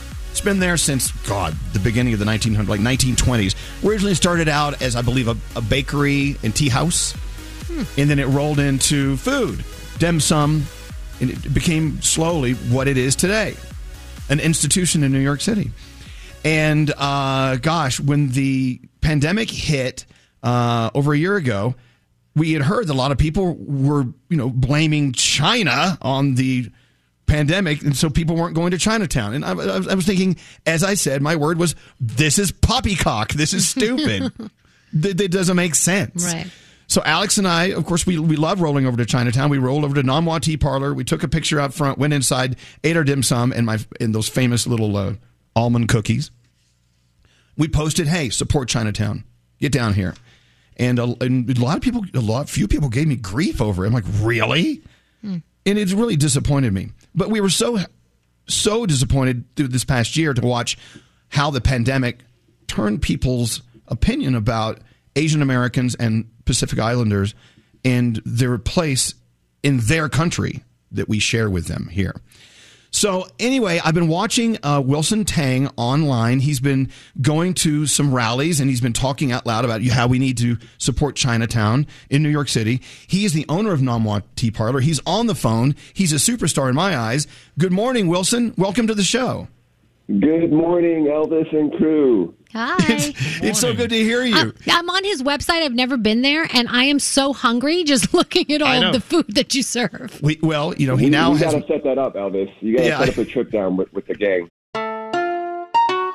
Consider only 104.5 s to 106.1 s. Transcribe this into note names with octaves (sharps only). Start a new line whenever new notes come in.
A3
F4
A#5
F#4